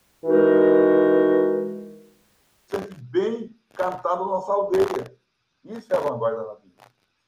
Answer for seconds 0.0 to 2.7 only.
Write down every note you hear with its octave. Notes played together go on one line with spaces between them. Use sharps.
E3 G#3 D#4 F#4 A#4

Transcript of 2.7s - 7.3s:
sente bem cantando nossa aldeia. Isso é a vanguarda na vida.